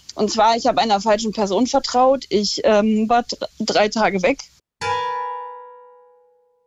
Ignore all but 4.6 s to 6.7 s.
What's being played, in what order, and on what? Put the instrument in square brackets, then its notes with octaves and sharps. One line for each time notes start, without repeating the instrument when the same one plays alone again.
[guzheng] A#4 B4 G#5 A5